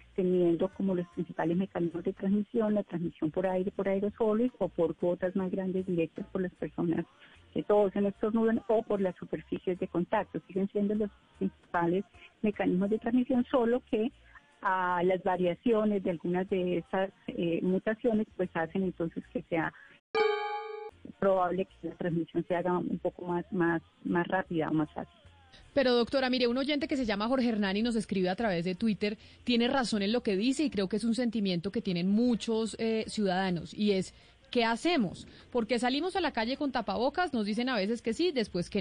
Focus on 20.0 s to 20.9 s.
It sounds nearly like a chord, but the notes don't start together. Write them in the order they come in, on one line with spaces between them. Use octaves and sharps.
A4 G#5 G#4